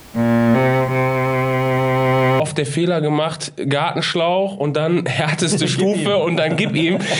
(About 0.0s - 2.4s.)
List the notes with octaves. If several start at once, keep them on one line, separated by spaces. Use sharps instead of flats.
A#2
C3
C3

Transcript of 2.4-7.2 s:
oft der Fehler gemacht, Gartenschlauch und dann härteste Stufe und dann gib ihm.